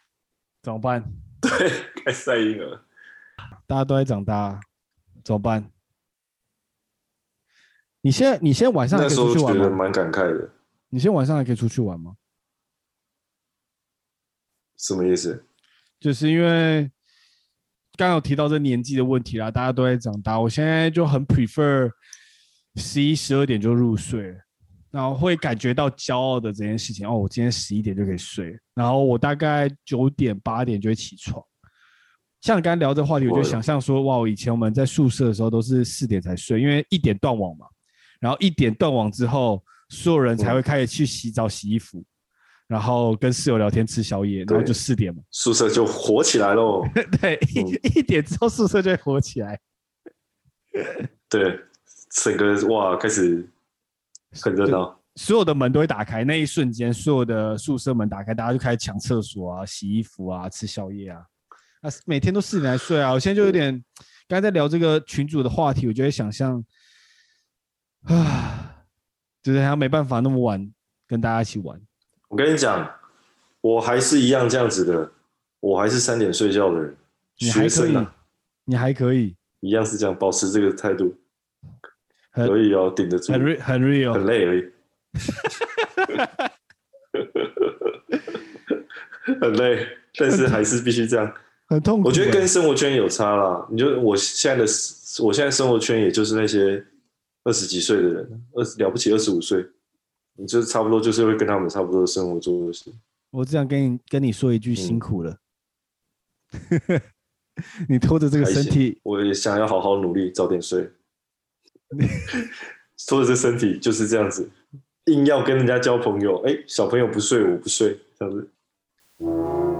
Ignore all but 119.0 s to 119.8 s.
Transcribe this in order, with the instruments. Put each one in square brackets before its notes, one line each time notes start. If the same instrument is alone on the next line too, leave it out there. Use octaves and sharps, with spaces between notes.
[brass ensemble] E2 C#3 E3 [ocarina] E4
[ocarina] F4